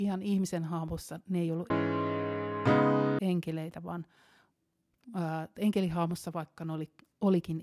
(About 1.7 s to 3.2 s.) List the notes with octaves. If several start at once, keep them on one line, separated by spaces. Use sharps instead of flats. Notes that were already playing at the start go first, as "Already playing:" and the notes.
Already playing: G#2 E3 G#3 C#4
C#3 G#3 B3 D#4